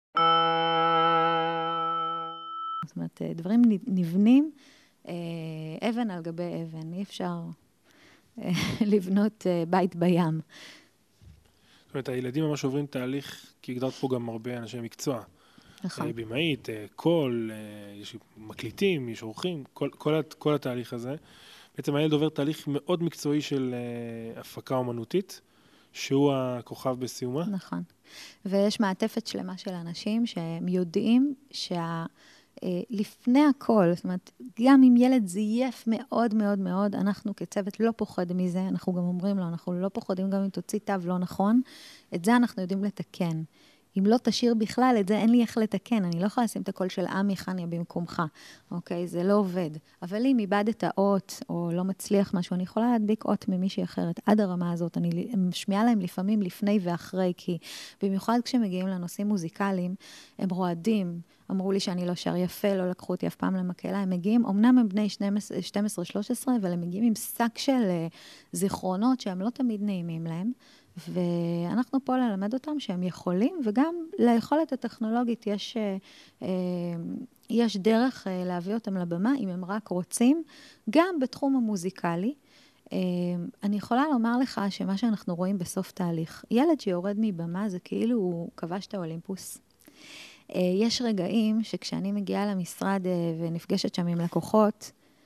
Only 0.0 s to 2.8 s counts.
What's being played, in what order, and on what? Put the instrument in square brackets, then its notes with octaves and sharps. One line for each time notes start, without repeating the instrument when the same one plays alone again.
[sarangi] E3 [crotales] E6